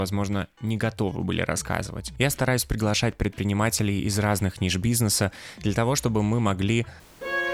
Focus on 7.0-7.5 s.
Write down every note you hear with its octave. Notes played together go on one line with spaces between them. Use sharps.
F3 C#5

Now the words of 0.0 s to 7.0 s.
возможно, не готовы были рассказывать. Я стараюсь приглашать предпринимателей из разных ниш бизнеса для того, чтобы мы могли